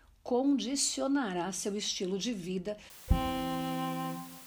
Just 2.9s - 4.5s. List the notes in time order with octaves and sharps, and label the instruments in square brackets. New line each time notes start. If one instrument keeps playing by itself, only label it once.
[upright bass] E3 [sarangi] C4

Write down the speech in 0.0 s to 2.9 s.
condicionará seu estilo de vida